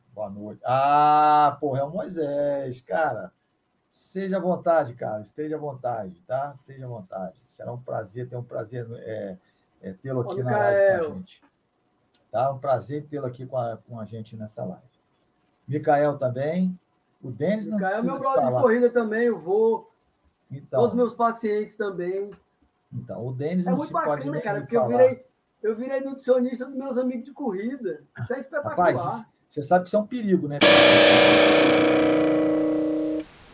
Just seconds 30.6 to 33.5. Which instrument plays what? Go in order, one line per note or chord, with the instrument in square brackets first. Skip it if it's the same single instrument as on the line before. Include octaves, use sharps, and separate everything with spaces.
[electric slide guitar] D#4 A#4 B4 C#5 D5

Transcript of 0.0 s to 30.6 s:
Boa noite. Ah, porra, é o Moisés, cara. Seja à vontade, cara. Esteja à vontade, tá? Esteja à vontade. Será um prazer, ter um prazer é, é, tê-lo aqui Ô, na live com a gente. Tá? Um prazer tê-lo aqui com a, com a gente nessa live. Micael também. O Denis não Caio é meu brother falar. de corrida também, eu vou. Então, Todos os meus pacientes também. Então, o Denis é não muito bacana, cara, porque falar. eu virei, eu virei nutricionista dos meus amigos de corrida. Isso é espetacular. Rapaz, você sabe que isso é um perigo, né?